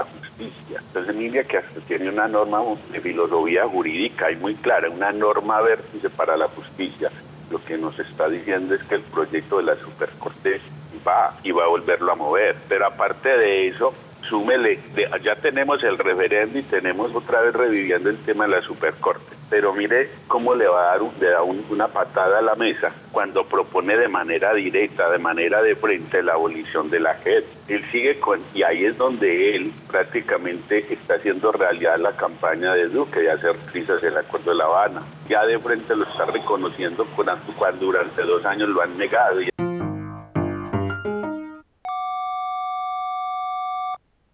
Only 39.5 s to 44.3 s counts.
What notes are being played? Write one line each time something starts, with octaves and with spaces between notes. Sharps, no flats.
F3
G#1
G1
G2
F6
G#3
D#4
F#5 D6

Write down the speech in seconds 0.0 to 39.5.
justicia. Entonces mira que tiene una norma de filosofía jurídica y muy clara, una norma vértice para la justicia. Lo que nos está diciendo es que el proyecto de la Supercorte va y va a volverlo a mover. Pero aparte de eso, súmele, ya tenemos el referendo y tenemos otra vez reviviendo el tema de la Supercorte pero mire cómo le va a dar le da una patada a la mesa cuando propone de manera directa, de manera de frente la abolición de la JEP. Él sigue con, y ahí es donde él prácticamente está haciendo realidad la campaña de Duque de hacer crisis el Acuerdo de La Habana. Ya de frente lo está reconociendo cuando, cuando durante dos años lo han negado y